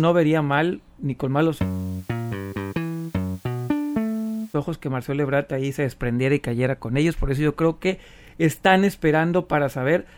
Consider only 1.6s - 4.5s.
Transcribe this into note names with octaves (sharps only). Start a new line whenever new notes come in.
F#2
A#2
G2
G2
E3
F#2
B2
D4
A3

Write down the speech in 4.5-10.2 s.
ojos, que Marcelo Ebrard ahí se desprendiera y cayera con ellos. Por eso yo creo que están esperando para saber